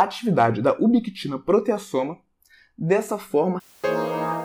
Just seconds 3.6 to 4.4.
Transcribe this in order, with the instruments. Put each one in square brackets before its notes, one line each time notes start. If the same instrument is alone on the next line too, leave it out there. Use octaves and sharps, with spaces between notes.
[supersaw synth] E3 A#3 D#4 [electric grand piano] G#4 C5 C#5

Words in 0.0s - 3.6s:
atividade da ubiquitina proteasoma, dessa forma